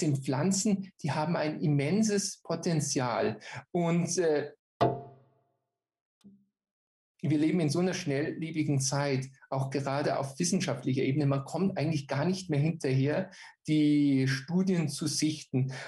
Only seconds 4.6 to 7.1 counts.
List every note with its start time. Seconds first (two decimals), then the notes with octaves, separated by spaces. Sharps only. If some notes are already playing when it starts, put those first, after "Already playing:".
4.81 A#1 A2 C3 A#3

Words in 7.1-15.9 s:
wir leben in so einer schnelllebigen Zeit, auch gerade auf wissenschaftlicher Ebene. Man kommt eigentlich gar nicht mehr hinterher, die Studien zu sichten.